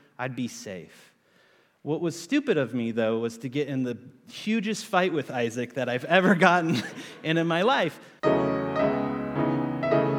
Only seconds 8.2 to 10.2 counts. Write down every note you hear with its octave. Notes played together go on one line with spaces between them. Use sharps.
E2 C#3 F#3 A3 C#4 D#5
D#5
C#2 C#3 G#3 B3 E5
C#3 E3 B3 D#4
E5
C#3 E3 A3 D#5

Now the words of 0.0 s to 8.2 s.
I'd be safe. What was stupid of me, though, was to get in the hugest fight with Isaac that I've ever gotten in in my life.